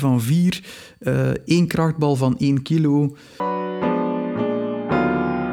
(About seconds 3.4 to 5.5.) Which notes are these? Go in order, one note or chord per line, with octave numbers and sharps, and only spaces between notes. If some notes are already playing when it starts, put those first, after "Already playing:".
Already playing: F#3 D4 F#4 B4
F3 G#3 B3 D4
A#2 G#3 D4
D#2 D3 F#3 B3 F4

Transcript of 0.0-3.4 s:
van vier, eh, één krachtbal van één kilo.